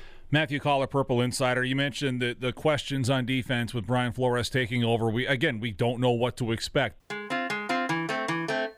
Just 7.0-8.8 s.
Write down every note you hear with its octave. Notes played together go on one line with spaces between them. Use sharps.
G#3
C4 F4
G#3
C4 F4
E3
A3 C4
E3
A3 C4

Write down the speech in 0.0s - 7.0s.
Matthew Coller, Purple Insider. You mentioned the, the questions on defense with Brian Flores taking over. We again, we don't know what to expect.